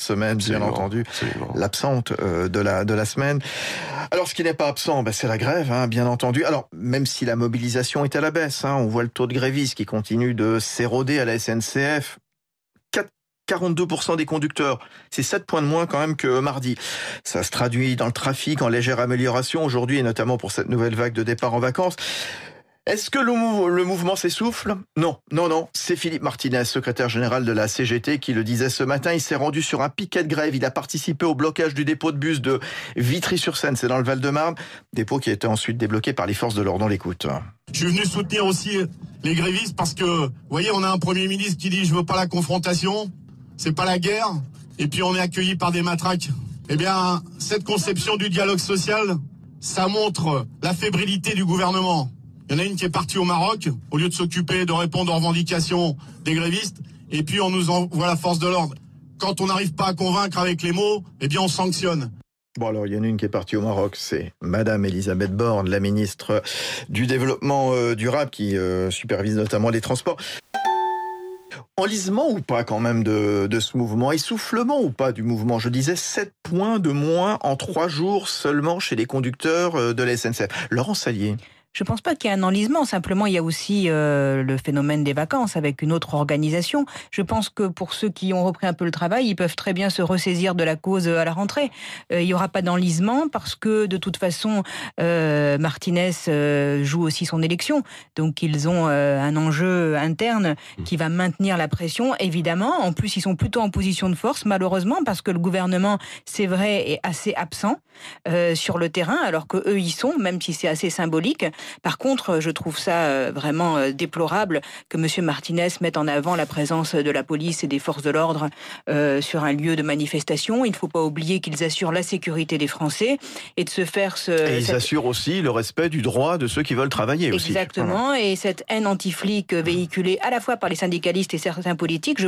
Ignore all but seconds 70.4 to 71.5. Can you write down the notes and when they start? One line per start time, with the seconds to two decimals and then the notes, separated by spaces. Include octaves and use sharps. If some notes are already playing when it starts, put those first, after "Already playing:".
70.54 G5
70.65 F#4 A5